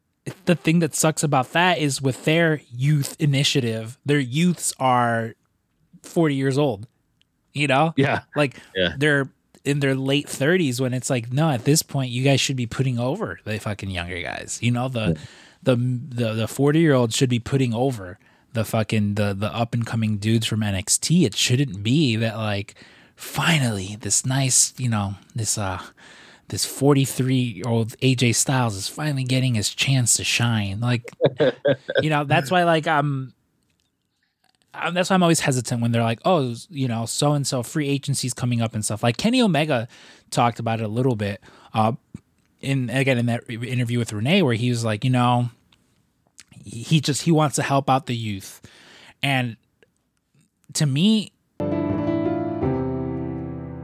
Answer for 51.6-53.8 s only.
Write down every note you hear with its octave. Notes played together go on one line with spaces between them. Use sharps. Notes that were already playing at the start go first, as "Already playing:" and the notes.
Already playing: G2 D3 F3 D4 A4
E4
A2 E3 E4
D4
E4
F4
E2 C3 E3 G4